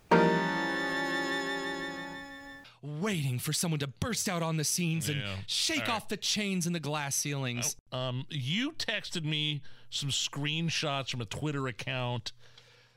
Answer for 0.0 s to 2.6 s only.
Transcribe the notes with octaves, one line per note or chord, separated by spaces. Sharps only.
E3 F3 G3 A#3 C#4 D#4 A#4 A6